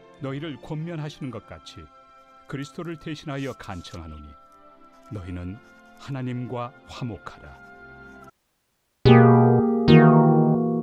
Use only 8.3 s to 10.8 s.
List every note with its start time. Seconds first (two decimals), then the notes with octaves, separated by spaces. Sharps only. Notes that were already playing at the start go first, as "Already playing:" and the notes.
9.05 B2 A#3 G4 G#4
9.88 D#3 E3 A#3 F#4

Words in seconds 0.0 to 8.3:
너희를 권면하시는 것 같이 그리스도를 대신하여 간청하노니 너희는 하나님과 화목하라.